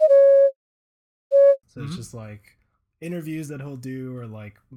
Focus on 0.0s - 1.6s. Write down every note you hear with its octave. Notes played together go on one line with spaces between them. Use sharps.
D#5
C#5
C#5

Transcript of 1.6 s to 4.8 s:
So Mhm. it's just like interviews that he'll do or like